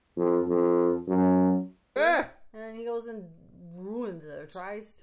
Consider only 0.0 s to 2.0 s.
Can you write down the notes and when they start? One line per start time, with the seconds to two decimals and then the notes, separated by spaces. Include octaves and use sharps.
0.17 F2
0.47 F2
1.08 F#2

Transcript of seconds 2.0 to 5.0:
Yeah. And then he goes and ruins it or tries to.